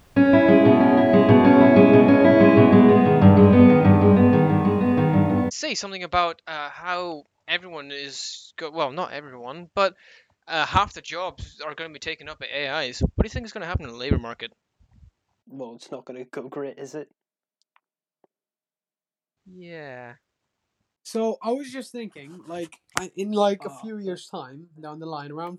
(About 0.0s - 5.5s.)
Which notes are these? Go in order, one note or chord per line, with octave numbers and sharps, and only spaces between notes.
C#4
E4
G#3
B2
C#4
E4
G#3
B2
C#4
E4
G#3
B2
C#4
E4
G#3
B2
G#3
B3
D#3
G2
G#3
B3
D#3
G2
G#3
B3
D#3
G2
G#3
B3
D#3
G2
B3